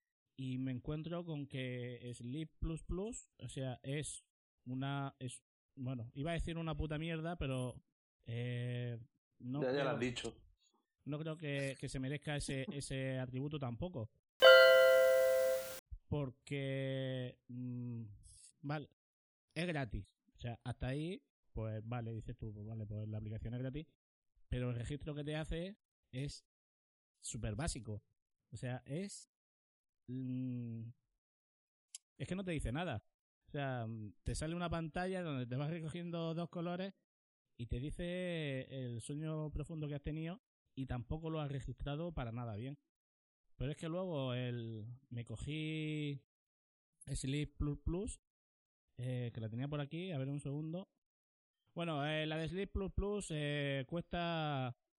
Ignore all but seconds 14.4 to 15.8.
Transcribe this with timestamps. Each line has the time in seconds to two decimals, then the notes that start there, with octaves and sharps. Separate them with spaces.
14.42 C5 E5 F6